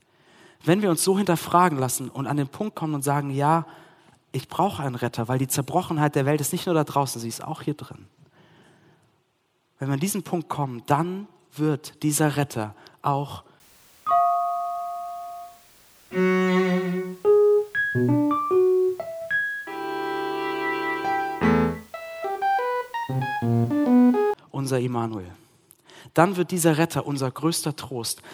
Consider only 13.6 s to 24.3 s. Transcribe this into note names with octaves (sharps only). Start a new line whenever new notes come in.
F5 C#6 D#6
F#3 F#4
G#4
G#6
B2
D4
D6
F#4
E5
G#6
D2 E4 G4
G5
E2 A3 B6
E5
G4
G5
B4
A#5
C3
G#5
A#2
D4
B3
G#4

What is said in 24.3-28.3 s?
unser Immanuel. Dann wird dieser Retter unser größter Trost.